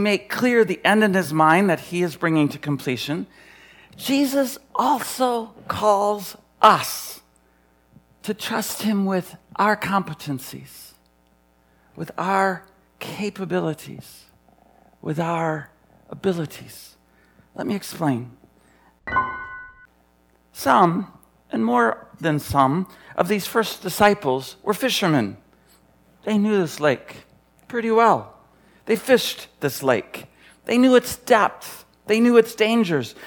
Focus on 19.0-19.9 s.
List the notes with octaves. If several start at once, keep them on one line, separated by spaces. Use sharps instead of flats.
C6 F#6 B6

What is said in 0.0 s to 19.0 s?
make clear the end in His mind that He is bringing to completion, Jesus also calls us to trust Him with our competencies, with our capabilities, with our abilities. Let me explain.